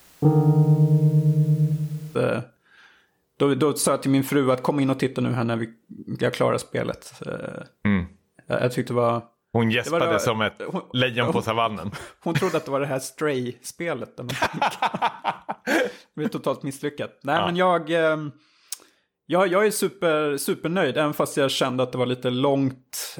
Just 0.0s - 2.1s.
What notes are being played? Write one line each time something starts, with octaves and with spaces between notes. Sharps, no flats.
D3 D#3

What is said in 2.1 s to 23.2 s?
Eh, då, då sa jag till min fru att kom in och titta nu här när vi, jag klarar spelet. Eh, Mm. jag, jag tyckte det var... Hon gäspade det var- som ett hon- lejon på hon- savannen. Hon trodde att det var det här Stray-spelet. där man- Det blev totalt misslyckat. Nej, Ja. men jag... ehm, Jag, jag är super, supernöjd, även fast jag kände att det var lite långt.